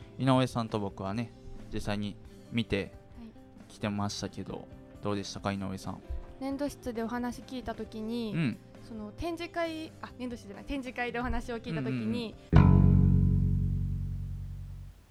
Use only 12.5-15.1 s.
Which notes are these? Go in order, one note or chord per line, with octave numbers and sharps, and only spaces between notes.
F#1 E2